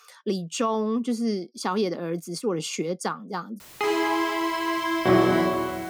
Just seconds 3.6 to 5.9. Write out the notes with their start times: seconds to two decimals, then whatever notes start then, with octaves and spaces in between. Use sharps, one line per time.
3.81 E4 G#4 C6
5.06 B1 E2 F#3 F#4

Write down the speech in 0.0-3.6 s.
李忠就是小野的儿子，是我的学长，这样子。